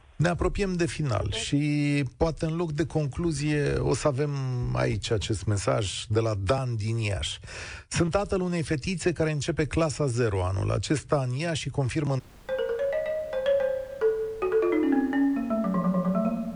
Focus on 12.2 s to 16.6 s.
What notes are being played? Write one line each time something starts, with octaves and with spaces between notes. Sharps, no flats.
C5
A#4
A#4
C#5
D#5
D#5
C5
C#5
C5
A4
F#4
A4
F4
D#4
C#4
C4
C#4
A#3
A3
F#3
F3
F#3
F3
F#3
A3
A#3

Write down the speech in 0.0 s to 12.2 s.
Ne apropiem de final și poate în loc de concluzie o să avem aici acest mesaj de la Dan din Iași. Sunt tatăl unei fetițe care începe clasa 0 anul acesta în Iași și confirmă în